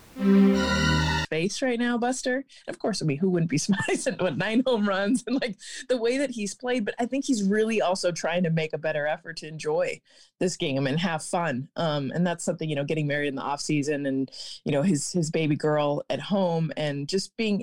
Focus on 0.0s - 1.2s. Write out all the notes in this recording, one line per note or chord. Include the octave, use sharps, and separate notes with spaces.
G3 C4
D#2 B5 F6 F#6 A#6
A5 A#5